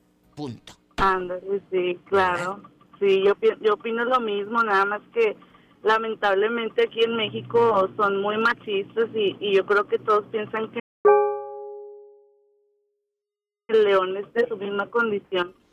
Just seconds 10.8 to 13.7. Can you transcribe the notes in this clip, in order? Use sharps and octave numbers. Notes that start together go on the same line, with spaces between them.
G#4 C#5 G#5